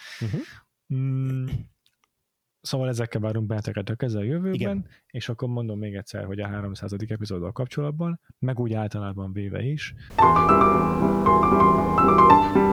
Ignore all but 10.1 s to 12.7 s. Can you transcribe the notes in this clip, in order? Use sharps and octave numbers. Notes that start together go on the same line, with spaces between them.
A5
E2 C6
D6
E3 G3 E6
D6
E2
E3 G3
E2 C6
D6
E3 G3
C6
E2
E6
E3 G3 D6
C6
G2 A5
G3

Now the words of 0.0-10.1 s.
Uh-huh. Mm, Szóval ezekkel várunk benneteket a kezel jövőben, Igen. és akkor mondom még egyszer, hogy a 300. epizóddal kapcsolatban, meg úgy általában véve is